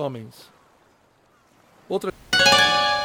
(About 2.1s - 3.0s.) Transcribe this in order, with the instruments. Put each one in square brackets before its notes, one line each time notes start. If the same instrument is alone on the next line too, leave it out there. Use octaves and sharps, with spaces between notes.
[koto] F#5
C#5
G#5
D5
G#5